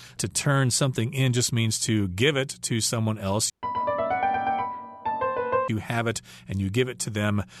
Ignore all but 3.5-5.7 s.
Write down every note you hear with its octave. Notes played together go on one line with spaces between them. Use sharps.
B5
B5
D5
E5
F#5
G5
G5
G5
B5
A5
C5
B4
C5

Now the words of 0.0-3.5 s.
To turn something in just means to give it to someone else.